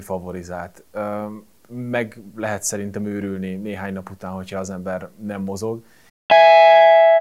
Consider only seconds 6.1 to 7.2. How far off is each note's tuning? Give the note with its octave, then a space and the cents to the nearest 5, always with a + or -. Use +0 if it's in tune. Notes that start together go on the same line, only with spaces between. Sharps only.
E5 +5 G#5 +0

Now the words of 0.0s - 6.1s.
favorizált. Uh, meg lehet szerintem őrülni néhány nap után, hogyha az ember nem mozog,